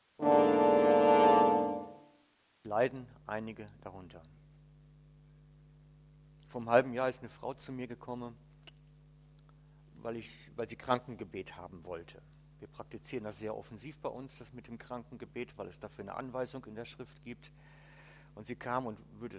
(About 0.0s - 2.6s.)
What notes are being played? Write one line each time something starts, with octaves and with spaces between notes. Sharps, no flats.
E2 G#2 D3 A#3 D4